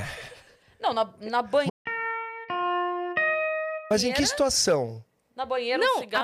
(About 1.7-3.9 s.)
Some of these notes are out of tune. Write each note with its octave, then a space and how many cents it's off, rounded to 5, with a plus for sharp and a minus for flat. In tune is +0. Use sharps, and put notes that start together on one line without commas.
A#4 -45
F4 +25
D#5 +15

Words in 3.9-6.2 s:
Mas em que situação? Na banheira, Não, o cigarro.